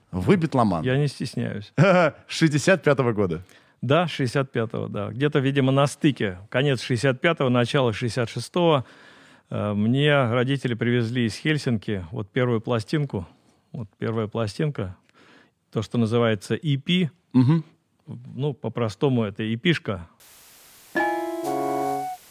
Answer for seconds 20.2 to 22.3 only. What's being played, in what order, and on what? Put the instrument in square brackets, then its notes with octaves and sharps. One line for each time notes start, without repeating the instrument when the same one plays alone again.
[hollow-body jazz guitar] E4 F4 [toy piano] D#5 G#5
[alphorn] C#3 [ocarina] F#5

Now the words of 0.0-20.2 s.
Вы битломан. Я не стесняюсь. 65-го года. Да, 65-го, да. Где-то, видимо, на стыке. Конец 65-го, начало 66-го. Э, мне родители привезли из Хельсинки вот первую пластинку. Вот первая пластинка. то, что называется EP. Мгм. Ну, по-простому это EP-шка.